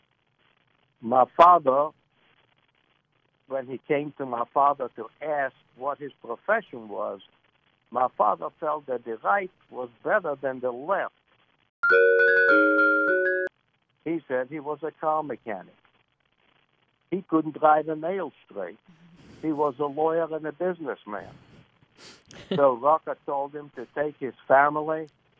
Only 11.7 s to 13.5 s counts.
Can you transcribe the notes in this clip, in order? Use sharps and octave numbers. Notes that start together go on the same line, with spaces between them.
F6
F#4 A#4 C#5 F#6
F#6
G#6
F#6
D#4 G#4 C#5 F6
F6
F#4 C#5 F#6
G#6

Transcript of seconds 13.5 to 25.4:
He said he was a car mechanic. He couldn't drive a nail straight. He was a lawyer and a businessman. So Rucker told him to take his family